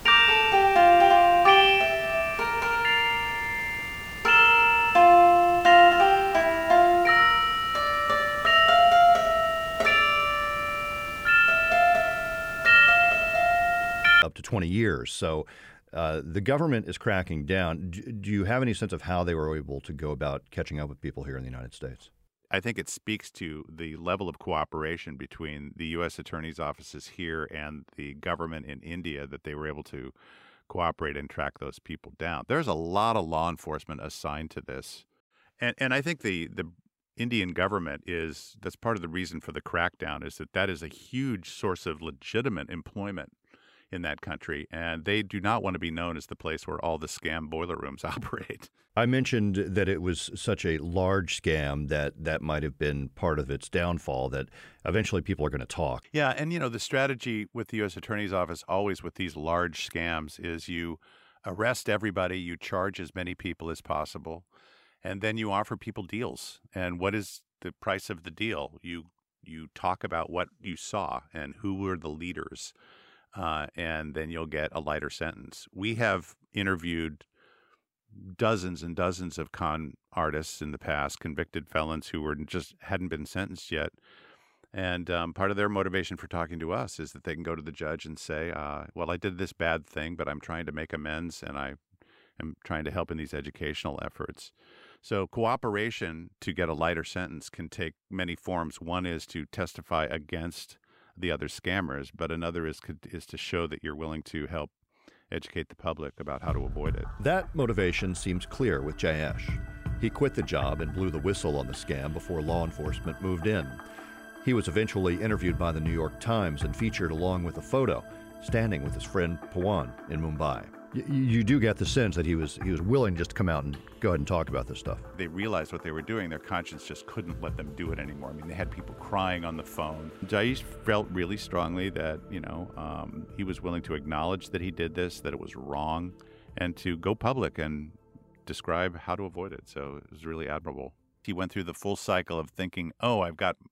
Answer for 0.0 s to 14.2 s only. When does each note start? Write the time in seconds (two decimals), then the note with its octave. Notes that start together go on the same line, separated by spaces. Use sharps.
0.05 A#4 D6 G6 A#6 D7 F7
0.28 A4
0.52 G4
0.76 F4
1.00 G4
1.10 F4
1.45 G4 D6 A6 D7 G7
1.80 E5
2.39 A#4
2.62 A#4
2.85 A6 C7 F7
4.25 A#4 E6 A6 E7 G7
4.95 F4
5.65 F4 F6 A#6 F7
5.92 F4
6.00 G4
6.35 E4
6.70 F4
7.05 A#4 E6 A#6 D7
7.75 D5
8.10 D5
8.45 E5 E6 A#6 F7
8.68 F5
8.91 F5
9.15 E5
9.80 E5
9.85 D5 E6 A6 D7 F7
11.25 F6 A6 E7
11.48 E5
11.71 F5
11.95 E5
12.65 D5 F6 A#6 E7 G7
12.88 F5
13.11 E5
13.35 F5
14.04 F6 A6 D7 G7